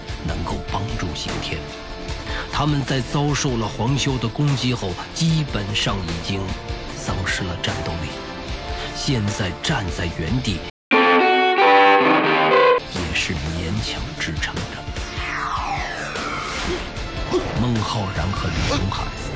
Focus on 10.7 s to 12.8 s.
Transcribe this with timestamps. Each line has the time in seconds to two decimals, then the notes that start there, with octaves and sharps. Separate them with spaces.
10.93 C4 A4
11.20 F#4
11.58 G4 B4
12.01 C3 D#3
12.24 D#3 G4
12.51 B4 C5